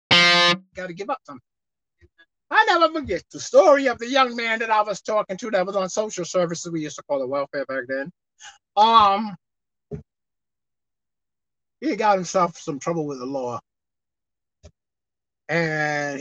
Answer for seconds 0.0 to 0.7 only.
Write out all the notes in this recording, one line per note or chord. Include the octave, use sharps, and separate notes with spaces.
F3